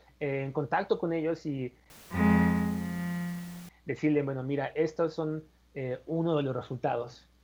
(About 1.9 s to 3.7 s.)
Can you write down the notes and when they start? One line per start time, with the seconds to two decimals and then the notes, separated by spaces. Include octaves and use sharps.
2.11 F2 G#3
2.70 F3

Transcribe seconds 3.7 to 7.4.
decirle, bueno, mira, estos son eh, uno de los resultados